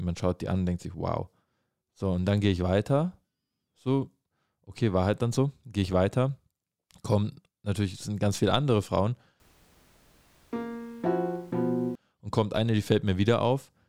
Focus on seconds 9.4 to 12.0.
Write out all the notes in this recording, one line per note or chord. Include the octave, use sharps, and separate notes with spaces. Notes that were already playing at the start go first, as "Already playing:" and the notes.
A#3
F3 E4 F#4
B2 F3 B3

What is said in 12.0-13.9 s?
Und kommt eine, die fällt mir wieder auf